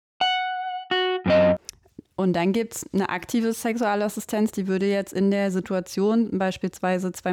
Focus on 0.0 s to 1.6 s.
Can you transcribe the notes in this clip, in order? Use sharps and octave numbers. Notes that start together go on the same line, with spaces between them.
F#5
F#4
F#2 C4 D#5